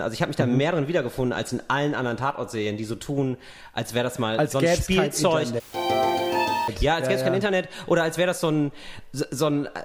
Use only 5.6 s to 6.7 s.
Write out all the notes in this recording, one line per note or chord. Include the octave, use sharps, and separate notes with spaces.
F3 G5
C3
F3
F3
D#4 A5
D#4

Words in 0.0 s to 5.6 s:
Also ich habe mich da mhm. mehr drin wiedergefunden als in allen anderen Tatortserien, die so tun, als wäre das mal als so ein Spielzeug.